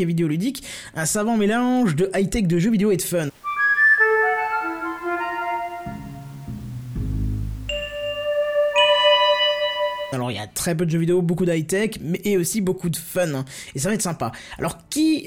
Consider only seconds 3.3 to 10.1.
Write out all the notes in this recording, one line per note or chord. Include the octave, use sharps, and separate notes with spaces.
D6
G#6
A6
A4
F#5
A5
F6
E4
C6
F4
A#5
F5
C#3
B2
G#1
D5 F7
B5 D#7 F#7